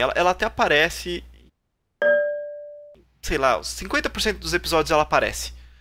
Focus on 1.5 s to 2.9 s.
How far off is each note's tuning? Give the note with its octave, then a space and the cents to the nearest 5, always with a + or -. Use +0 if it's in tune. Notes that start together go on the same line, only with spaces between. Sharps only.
D5 +0